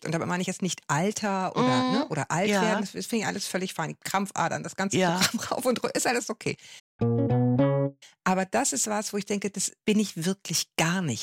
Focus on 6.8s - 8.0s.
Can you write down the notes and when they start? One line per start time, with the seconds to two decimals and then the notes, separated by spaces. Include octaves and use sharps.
7.01 A#2 A#3
7.18 C#4
7.30 B2 B3
7.59 C#3 C#4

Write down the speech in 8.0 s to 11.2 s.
Aber das ist was, wo ich denke, das bin ich wirklich gar nicht.